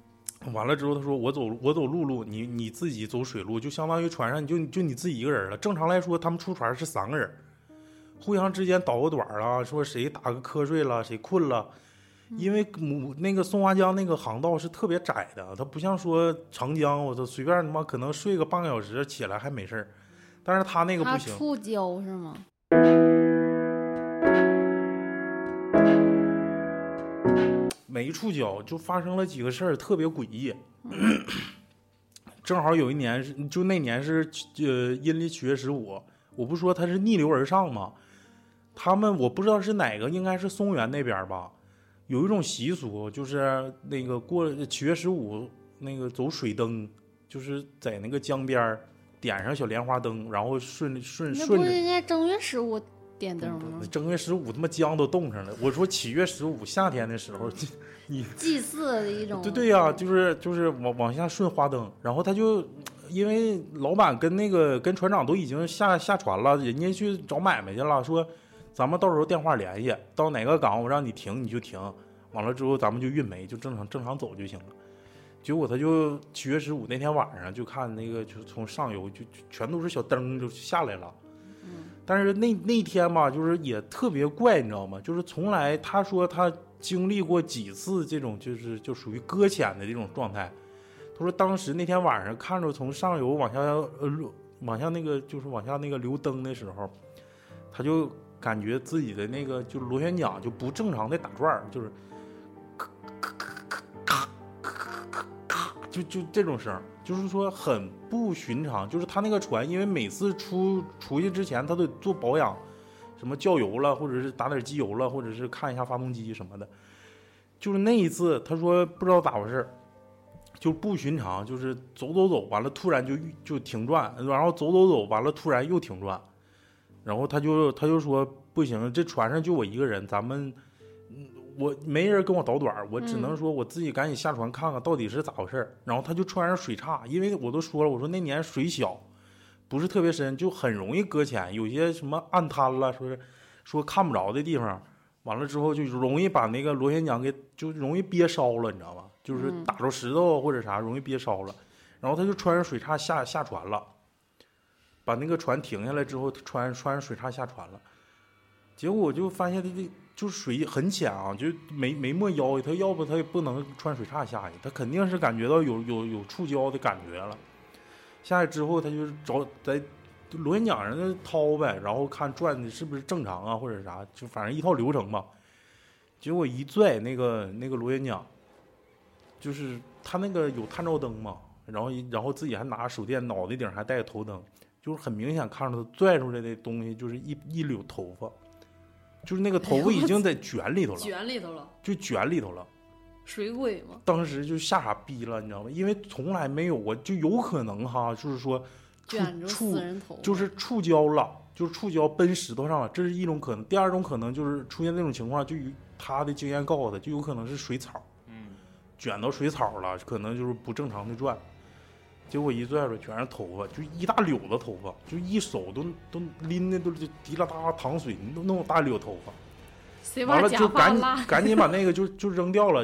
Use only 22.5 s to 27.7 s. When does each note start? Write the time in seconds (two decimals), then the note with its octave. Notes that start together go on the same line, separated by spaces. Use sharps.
22.72 E3 B3 E4
24.22 F#3 C#4 E4
25.73 E3 G#3 C#4 E4
27.25 B2 F#3 C#4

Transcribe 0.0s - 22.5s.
完了之后，他说我走我走陆路，你你自己走水路，就相当于船上你就就你自己一个人了。正常来说，他们出船是三个人，互相之间倒个短儿啊，说谁打个瞌睡了，谁困了。因为母那个松花江那个航道是特别窄的，它不像说长江，我操随便他妈可能睡个半个小时起来还没事儿，但是他那个不行，他触礁是吗？